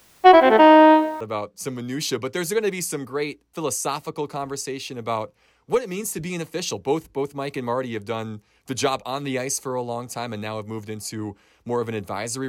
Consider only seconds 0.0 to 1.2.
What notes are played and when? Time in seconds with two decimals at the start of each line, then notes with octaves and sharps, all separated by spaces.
0.25 F#4
0.33 E4
0.42 C4
0.50 A3
0.59 D#4